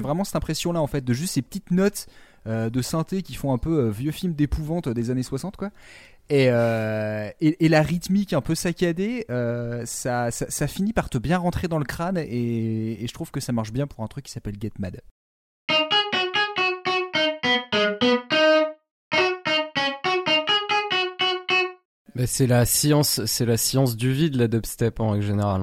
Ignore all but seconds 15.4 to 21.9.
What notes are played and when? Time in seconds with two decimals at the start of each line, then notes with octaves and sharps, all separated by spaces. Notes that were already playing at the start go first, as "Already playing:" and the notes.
15.70 D#4
15.92 G#4
16.14 F#4
16.35 G#4
16.58 F#4
16.87 F#4
17.15 D#4
17.44 B3
17.73 G#3
18.02 B3
18.32 D#4
19.13 D#4
19.18 F#4
19.47 D#4
19.77 C#4
20.05 F#4
20.27 D#4
20.49 G#4
20.71 G#4
20.92 F#4
21.21 F#4
21.50 F#4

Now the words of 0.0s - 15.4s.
vraiment cette impression-là, en fait, de juste ces petites notes euh, de synthé qui font un peu euh, vieux film d'épouvante des années 60, quoi. Et, euh, et, la rythmique un peu saccadée, euh, ça, finit par te bien rentrer dans le crâne. Et, je trouve que ça marche bien pour un truc qui s'appelle Get Mad.